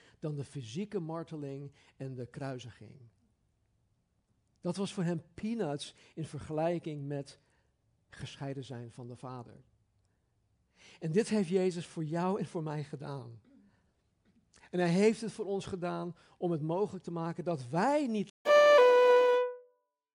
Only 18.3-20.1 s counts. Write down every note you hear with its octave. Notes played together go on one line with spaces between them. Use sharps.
D5
B4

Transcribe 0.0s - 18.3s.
dan de fysieke marteling en de kruisiging. Dat was voor hem peanuts in vergelijking met gescheiden zijn van de Vader. En dit heeft Jezus voor jou en voor mij gedaan. En hij heeft het voor ons gedaan om het mogelijk te maken dat wij niet